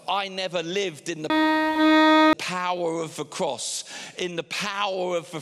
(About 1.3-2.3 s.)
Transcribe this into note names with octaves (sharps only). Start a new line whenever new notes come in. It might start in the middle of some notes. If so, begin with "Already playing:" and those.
Already playing: D#4
D#4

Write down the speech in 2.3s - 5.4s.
power of the cross, in the power of the